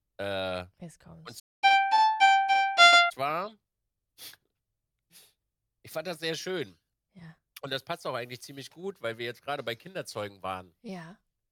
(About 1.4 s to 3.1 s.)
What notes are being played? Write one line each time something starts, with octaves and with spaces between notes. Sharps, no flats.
G5
A5
G5
G5
F5